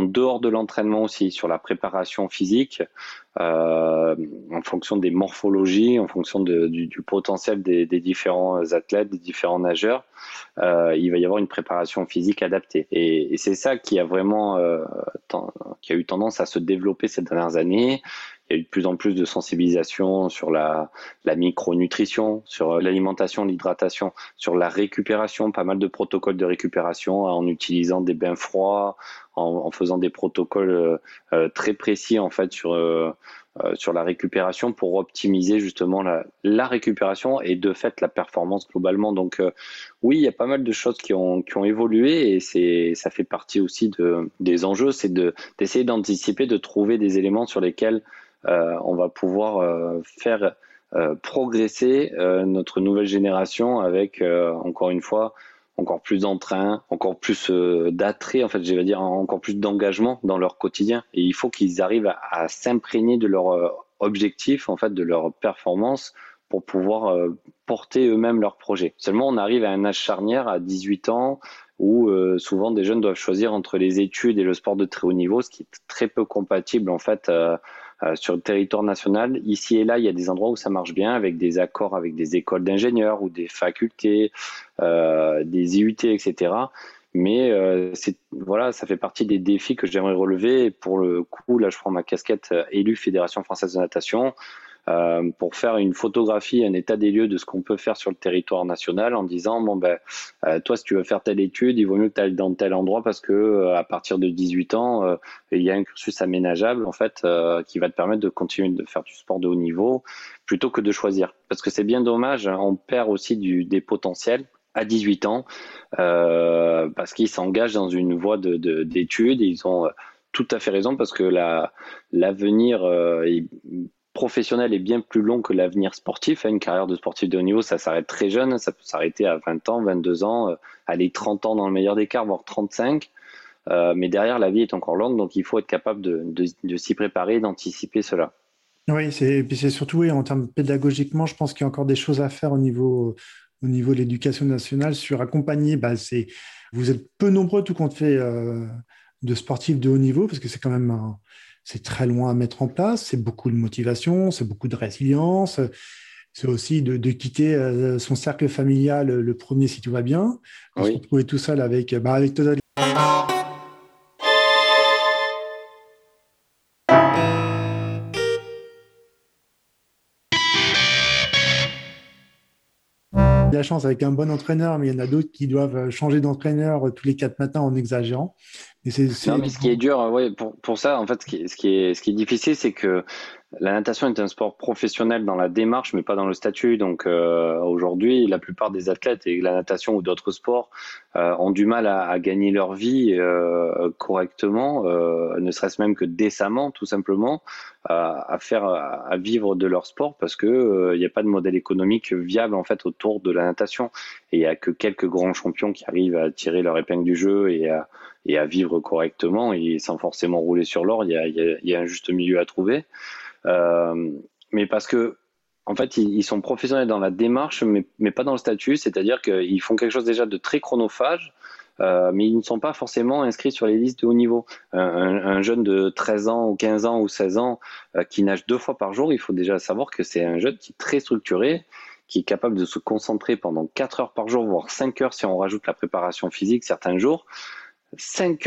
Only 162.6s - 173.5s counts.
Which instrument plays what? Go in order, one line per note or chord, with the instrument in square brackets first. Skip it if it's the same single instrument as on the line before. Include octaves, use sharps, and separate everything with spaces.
[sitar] C#3 C4
D3 F#3
F#4
[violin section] A4 C#5 D#5 C6 A6
[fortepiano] G#1 C#3 E4
[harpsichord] A1 E3
G4 A#4
[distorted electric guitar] E4 B5
E4 G4
C5 D5
C2 C#5
[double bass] C2 [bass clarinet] G3